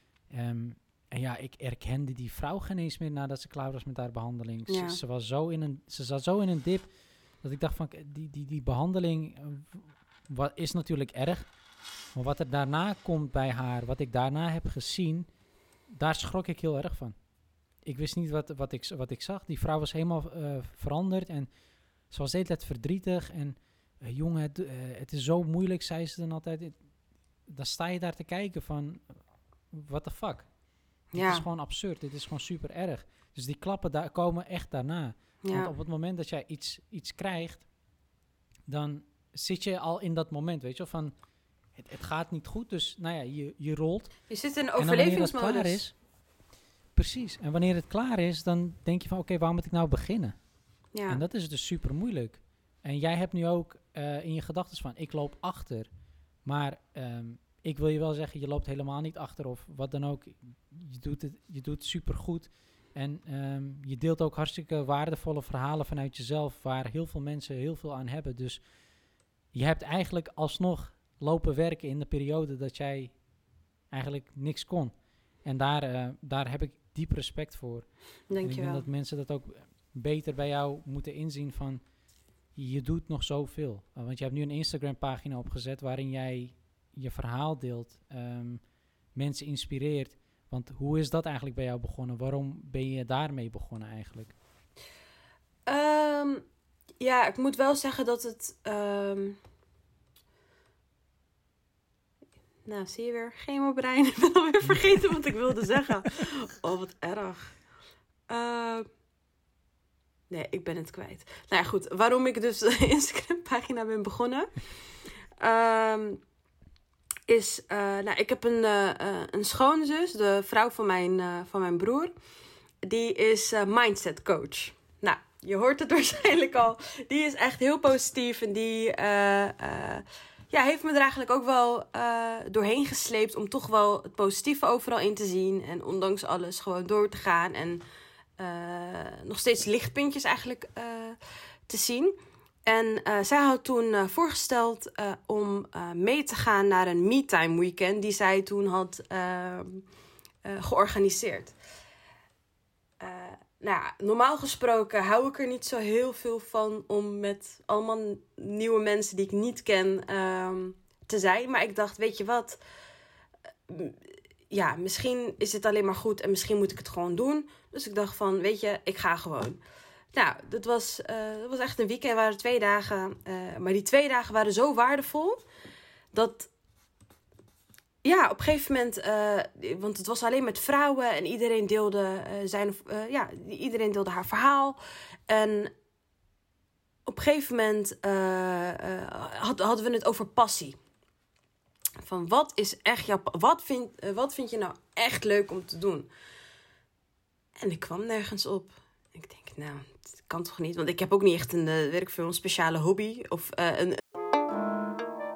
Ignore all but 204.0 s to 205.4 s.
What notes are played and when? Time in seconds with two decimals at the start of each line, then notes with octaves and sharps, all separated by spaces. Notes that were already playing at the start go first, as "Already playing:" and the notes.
204.15 F3 G#4
204.33 D4
204.49 D#3 G#3 A3 E4
204.99 A#3
205.19 D5